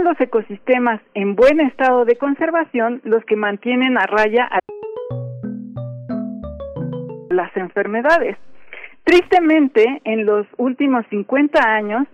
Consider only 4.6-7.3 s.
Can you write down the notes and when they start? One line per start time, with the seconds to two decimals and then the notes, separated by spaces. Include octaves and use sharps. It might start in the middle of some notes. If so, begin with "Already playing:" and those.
4.69 G#4
4.83 A4
4.97 B4
5.11 B2 C#5
5.43 G#3 B3
5.76 B2 D5
6.09 G#3 B3 E5
6.43 D2 D5
6.60 C#5
6.76 C#3 E3 B3 B4
6.93 B4
7.09 A4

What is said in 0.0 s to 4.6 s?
los ecosistemas en buen estado de conservación los que mantienen a raya a